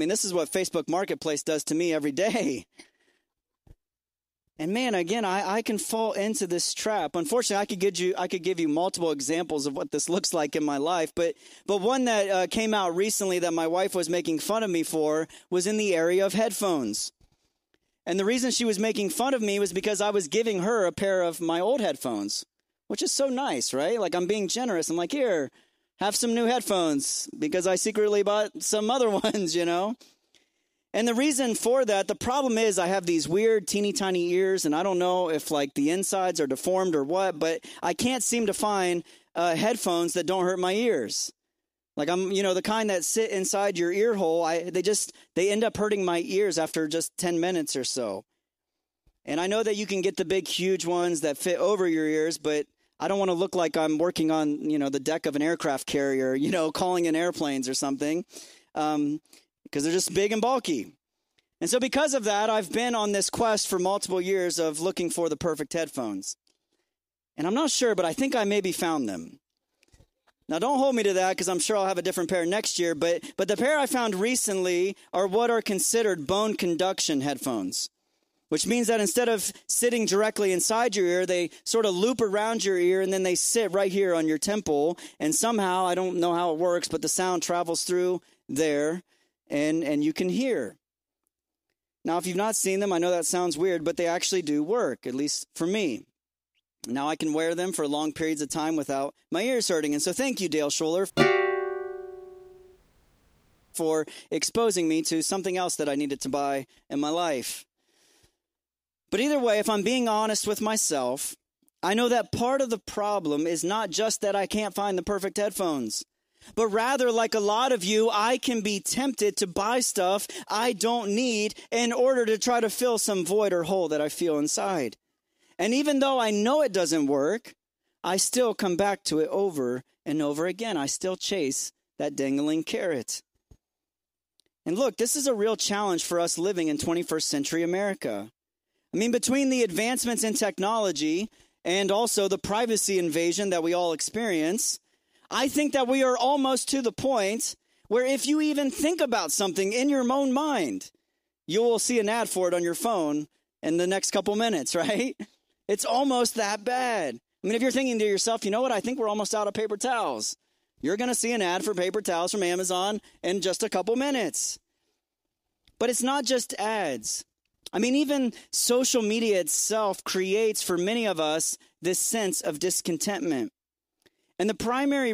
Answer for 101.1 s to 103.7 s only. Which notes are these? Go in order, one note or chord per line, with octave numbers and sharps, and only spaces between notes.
F#4 G4 D5 F5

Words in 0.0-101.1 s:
mean, this is what Facebook Marketplace does to me every day. And man, again, I, I can fall into this trap. Unfortunately, I could give you I could give you multiple examples of what this looks like in my life, but but one that uh, came out recently that my wife was making fun of me for was in the area of headphones. And the reason she was making fun of me was because I was giving her a pair of my old headphones, which is so nice, right? Like I'm being generous. I'm like, here, have some new headphones because I secretly bought some other ones, you know. And the reason for that, the problem is I have these weird teeny tiny ears and I don't know if like the insides are deformed or what, but I can't seem to find uh, headphones that don't hurt my ears. Like I'm, you know, the kind that sit inside your ear hole. I, they just, they end up hurting my ears after just 10 minutes or so. And I know that you can get the big, huge ones that fit over your ears, but I don't want to look like I'm working on, you know, the deck of an aircraft carrier, you know, calling in airplanes or something, um, because they're just big and bulky. And so, because of that, I've been on this quest for multiple years of looking for the perfect headphones. And I'm not sure, but I think I maybe found them. Now, don't hold me to that because I'm sure I'll have a different pair next year. But, but the pair I found recently are what are considered bone conduction headphones, which means that instead of sitting directly inside your ear, they sort of loop around your ear and then they sit right here on your temple. And somehow, I don't know how it works, but the sound travels through there and, and you can hear. Now, if you've not seen them, I know that sounds weird, but they actually do work, at least for me. Now I can wear them for long periods of time without my ears hurting. And so thank you, Dale Schuller,